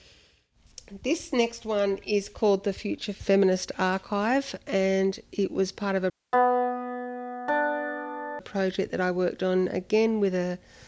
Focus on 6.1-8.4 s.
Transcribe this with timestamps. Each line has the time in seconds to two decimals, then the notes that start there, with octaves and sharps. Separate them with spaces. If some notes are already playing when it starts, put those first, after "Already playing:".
6.33 B3
7.48 D4